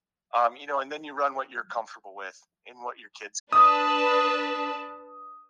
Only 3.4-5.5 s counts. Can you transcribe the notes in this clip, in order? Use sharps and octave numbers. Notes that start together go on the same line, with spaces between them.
D4 B4 A5 D#6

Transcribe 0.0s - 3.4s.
Um, you know, and then you run what you're comfortable with and what your kids